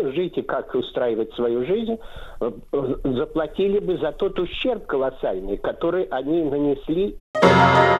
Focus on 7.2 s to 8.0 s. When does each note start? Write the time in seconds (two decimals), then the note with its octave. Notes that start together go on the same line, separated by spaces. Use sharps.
7.35 D#5
7.42 F2 C3 F#3 A#3 C#5
7.59 F5
7.75 D#5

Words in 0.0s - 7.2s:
жить и как устраивать свою жизнь, э, заплатили бы за тот ущерб колоссальный, который они нанесли